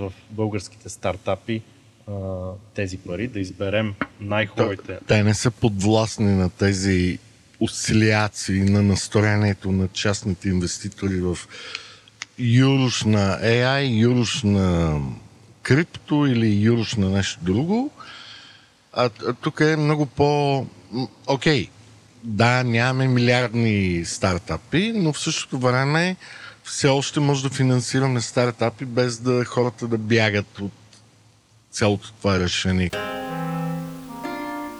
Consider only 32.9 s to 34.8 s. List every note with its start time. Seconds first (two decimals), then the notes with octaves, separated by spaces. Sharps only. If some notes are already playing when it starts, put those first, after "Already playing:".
32.93 G#3 C4
33.29 E3
34.08 A#3
34.24 D4 F4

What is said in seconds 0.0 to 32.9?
в българските стартапи а, тези пари, да изберем най-хубавите. Те не са подвластни на тези осцилиации на настроението на частните инвеститори в юруш на AI, юруш на крипто или юруш на нещо друго. А, а тук е много по... Окей, okay, да, нямаме милиардни стартапи, но в същото време все още може да финансираме стартапи без да хората да бягат от цялото това решение